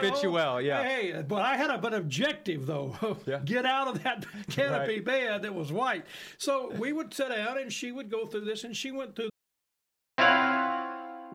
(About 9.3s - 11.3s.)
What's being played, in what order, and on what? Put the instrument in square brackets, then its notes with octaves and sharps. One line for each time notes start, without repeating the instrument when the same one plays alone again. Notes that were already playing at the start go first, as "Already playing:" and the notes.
[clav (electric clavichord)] C4 E4 F4 C#5 F5 F#5